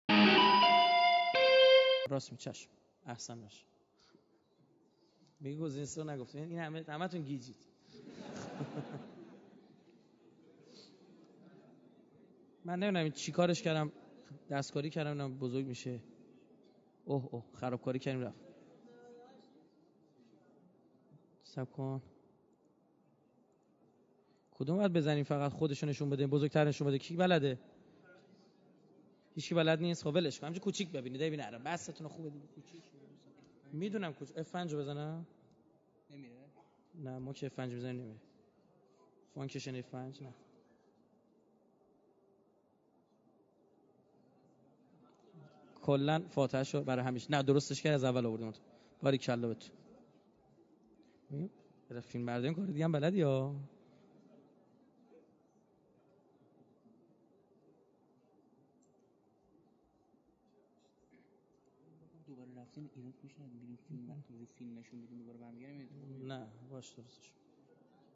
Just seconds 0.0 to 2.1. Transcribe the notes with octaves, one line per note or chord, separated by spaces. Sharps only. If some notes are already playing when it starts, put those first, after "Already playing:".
G#3 D#4
F#4 G4
B5
F5
C5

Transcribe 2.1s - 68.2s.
راست می چشم. احسن باش. میگه گزینه نگفتم این همه همتون گیجید. من نمی‌دونم چی کارش کردم. دستکاری کردم بزرگ میشه. اوه اوه خرابکاری کردیم رفت. صبر کن. کدوم باید بزنیم؟ فقط خودشو نشون بده بزرگتر نشون بده. کی بلده؟ هیچ بلد نیست؟ خب ولش کن. همینجوری کوچیک ببینید. ببین آره بستون خوبه دیگه کوچیک. می‌دونم کوچ F 5 بزنم؟ نمیره. نه ما که F 5 بزنیم نمیره. function F 5 نه. کلا فاتحه شو برای همیشه. نه درستش کرد از اول آوردیم تو باری کلا به تو فیلم برداری کار دیگه هم بلدی یا؟ رفتین ایران میشه بریم فیلم رو فیلم نشون بدیم دوباره برمیگردیم نه باش درستش.